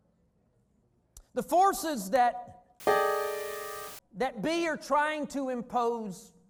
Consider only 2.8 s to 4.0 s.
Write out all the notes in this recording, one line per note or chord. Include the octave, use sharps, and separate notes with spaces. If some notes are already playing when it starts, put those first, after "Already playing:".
G#4 A4 D5 D#5 G5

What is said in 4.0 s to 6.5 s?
that be are trying to impose